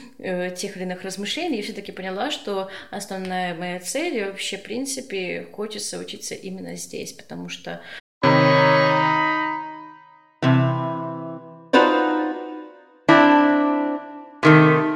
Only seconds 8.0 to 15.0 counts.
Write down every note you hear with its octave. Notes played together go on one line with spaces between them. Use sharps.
C3 D#3 D#4 C#5 A#5 B5
C3 E3
D#4 F4 F#4 B4 C5 D5
C4 D4 E4
C3 D#3 A3